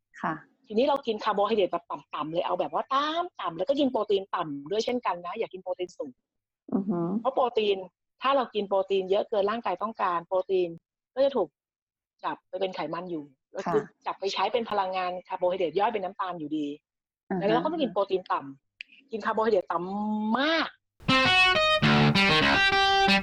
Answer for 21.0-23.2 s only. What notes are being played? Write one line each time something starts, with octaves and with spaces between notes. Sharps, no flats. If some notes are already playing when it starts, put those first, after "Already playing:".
C4
F#4
D#5
D2
G3
D#3
C#2
G4
G4
G3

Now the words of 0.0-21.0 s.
ค่ะทีนี้เรากินคาร์โบไฮเดรตแบบต่ำๆเลยเอาแบบว่าต่ำต่ำแล้วก็กินโปรตีนต่ำด้วยเช่นกันนะอย่ากินโปรตีนสูงอือหือเพราะโปรตีนถ้าเรากินโปรตีนเยอะเกินร่างกายต้องการ โปรตีนก็จะถูกจับไปเป็นไขมันอยู่ก็คือจับไปใช้เป็นพลังงานคาร์โบไฮเดรตย่อยเป็นน้ำตาลอยู่ดีอ่าดังนั้นเราก็ต้องกินโปรตีนต่ำกินคาร์โบไฮเดรตต่ำมาก